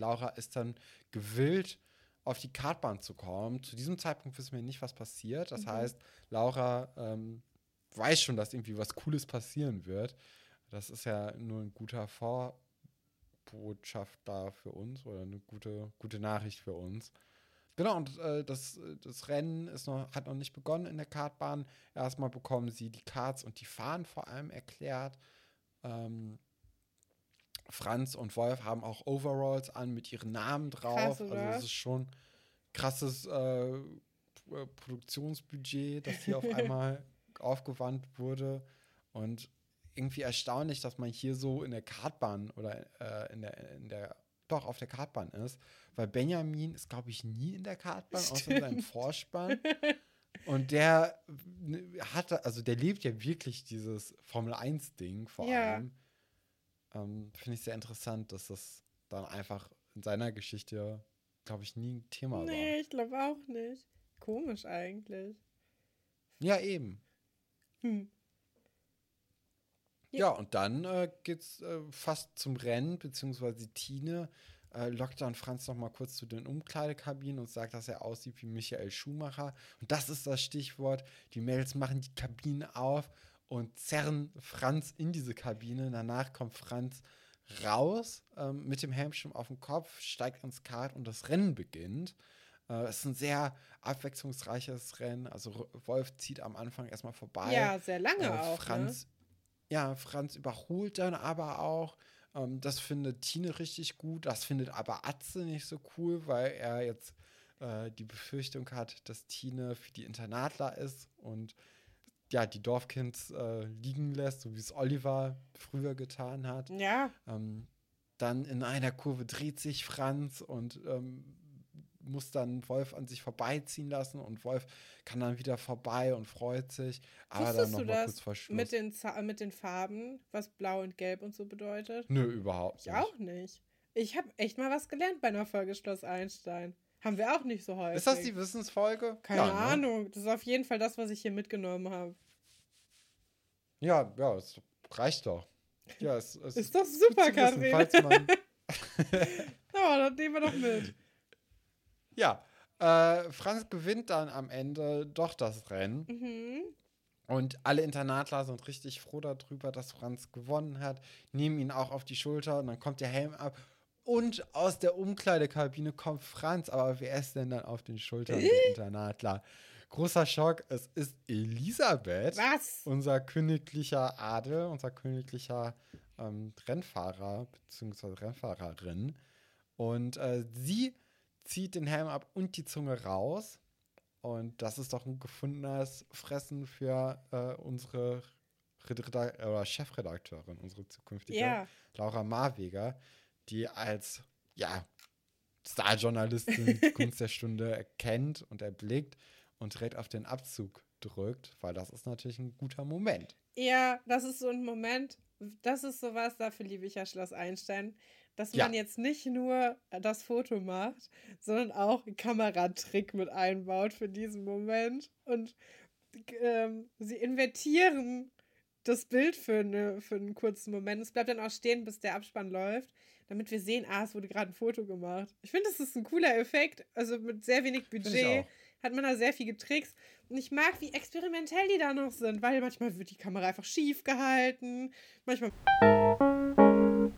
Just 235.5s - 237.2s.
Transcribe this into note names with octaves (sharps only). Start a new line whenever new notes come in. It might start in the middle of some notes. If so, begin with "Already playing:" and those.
G5
G#2 A#4 E5 A5 A#5
C#4
G#3 C#4 A#4